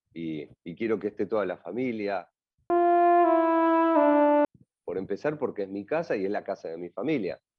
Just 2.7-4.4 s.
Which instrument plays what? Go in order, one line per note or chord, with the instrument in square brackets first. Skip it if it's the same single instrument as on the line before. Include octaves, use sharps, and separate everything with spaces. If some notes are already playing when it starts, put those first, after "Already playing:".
Already playing: [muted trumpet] F4
E4
D4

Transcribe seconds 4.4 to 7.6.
Por empezar, porque es mi casa y es la casa de mi familia,